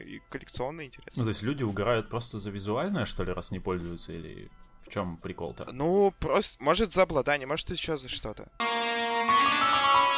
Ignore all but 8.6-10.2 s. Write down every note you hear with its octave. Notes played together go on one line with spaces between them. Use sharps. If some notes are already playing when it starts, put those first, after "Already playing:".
Already playing: A#3 C#6 D6
B3 C#6
C#4
D6
D4
C#4 E6
D6
C#6
B5